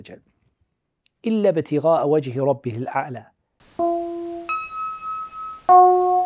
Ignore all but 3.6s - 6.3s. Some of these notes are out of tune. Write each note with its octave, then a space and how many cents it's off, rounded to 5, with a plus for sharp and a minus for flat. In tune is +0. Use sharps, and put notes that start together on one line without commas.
F4 -40
E6 -45
F#4 -30